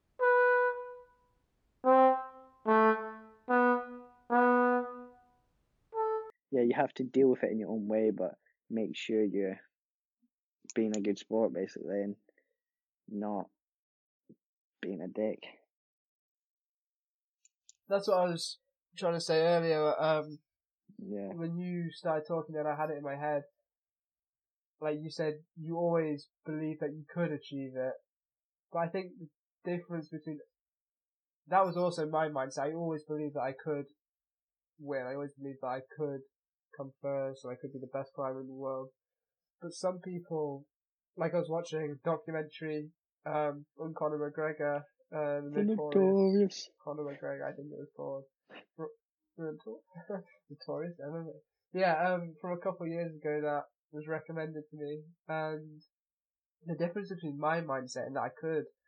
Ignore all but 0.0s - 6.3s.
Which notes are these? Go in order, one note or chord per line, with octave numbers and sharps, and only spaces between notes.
B4
C4
A3
B3
B3
A4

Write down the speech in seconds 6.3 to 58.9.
yeah, you have to deal with it in your own way, but make sure you're being a good sport basically and not being a dick. That's what I was trying to say earlier. Um, Yeah. when you started talking, and I had it in my head. Like you said, you always believed that you could achieve it, but I think the difference between that was also my mindset. I always believed that I could win. I always believed that I could come first, or I could be the best climber in the world. But some people, like I was watching a documentary um, on Conor McGregor, uh, the The notorious. Conor McGregor, I think it was called. Brutal? Notorious, I don't know. Yeah, um, from a couple of years ago that was recommended to me, and the difference between my mindset and that I could